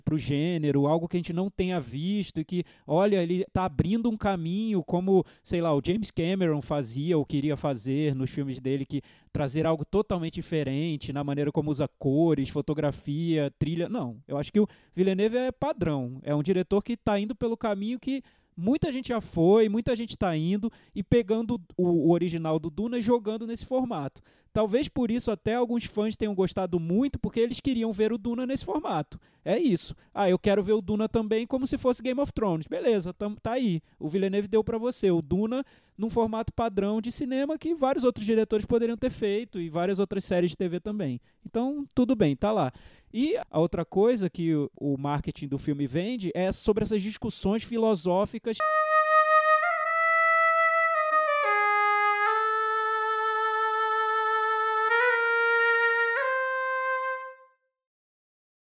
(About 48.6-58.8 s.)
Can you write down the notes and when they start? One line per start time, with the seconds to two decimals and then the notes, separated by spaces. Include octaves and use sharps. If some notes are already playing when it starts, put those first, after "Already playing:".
Already playing: D#5
49.63 F5
49.71 E5
49.78 D#5
49.85 E5
50.95 D#5
51.12 D#5
51.28 D5
51.45 G#4
52.27 A4
54.90 A#4
55.00 B4
55.10 A#4
56.17 C#5
56.22 C5